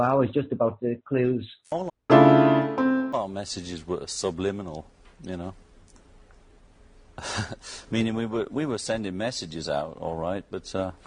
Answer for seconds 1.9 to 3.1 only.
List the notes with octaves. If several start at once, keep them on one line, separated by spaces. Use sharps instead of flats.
C#3 A3 D4 E4 F4
C4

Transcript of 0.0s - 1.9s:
hours just about the clues. All